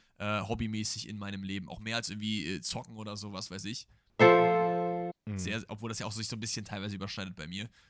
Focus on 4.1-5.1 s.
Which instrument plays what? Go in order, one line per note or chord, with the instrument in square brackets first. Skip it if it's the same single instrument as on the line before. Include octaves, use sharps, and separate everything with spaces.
[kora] F3 A4 C5 E5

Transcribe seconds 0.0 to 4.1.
äh, hobbymäßig in meinem Leben. Auch mehr als irgendwie äh, zocken oder sowas, weiß ich.